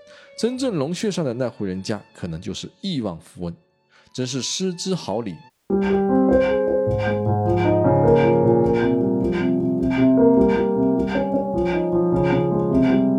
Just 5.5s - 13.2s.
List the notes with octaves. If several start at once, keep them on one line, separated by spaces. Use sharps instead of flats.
G3
G4
C4
C5
G#4
C5
G#2
G#3
G#2
F3
D#4
C#3
A#3
F3
A#2
A#3
C3
G3
F3
C3
C3
C3
C3
A#3
G3
G3
C3
G3
C#4
C#4
F3
D#4
F3
C#3
C#3
G#3
C3
G3